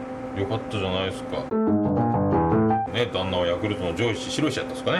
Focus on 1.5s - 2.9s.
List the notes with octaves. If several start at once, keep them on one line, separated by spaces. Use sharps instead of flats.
A3
G#2
G1
A#2
G1
E2
A2
G5